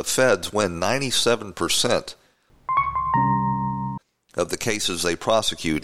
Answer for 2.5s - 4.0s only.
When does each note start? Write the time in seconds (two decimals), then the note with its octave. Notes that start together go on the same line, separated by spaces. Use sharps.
2.69 C6
2.77 C2 C#6
2.95 C6
3.14 C3 G3 C#4 A#5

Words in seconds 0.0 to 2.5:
feds win 97%